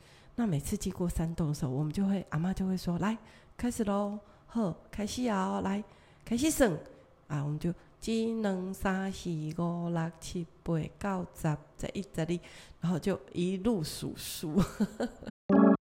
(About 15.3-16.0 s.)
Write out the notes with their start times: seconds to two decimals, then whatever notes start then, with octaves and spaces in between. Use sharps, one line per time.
15.49 G3
15.52 C#4
15.55 A3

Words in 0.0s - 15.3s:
那每次经过山洞的时候，我们就会阿妈就会说：“来，开始喽，好，开始啊，来，开始算。”啊，我们就一、二、三、四、五、六、七、八、九、十、十一、十二，然后就一路数数，